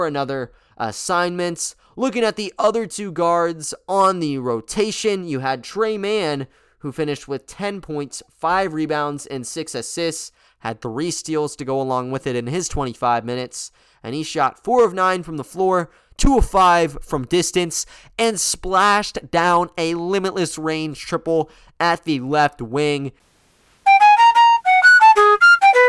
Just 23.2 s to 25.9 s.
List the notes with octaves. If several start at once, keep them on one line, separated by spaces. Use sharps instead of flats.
G5
G#5
A#5
A#5
F#5
F#6
A5
G#4
F6
G5
B4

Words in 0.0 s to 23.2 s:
another assignment. Looking at the other two guards on the rotation, you had Tre Mann, who finished with 10 points, 5 rebounds, and 6 assists, had 3 steals to go along with it in his 25 minutes, and he shot 4 of 9 from the floor, 2 of 5 from distance, and splashed down a limitless range triple at the left wing.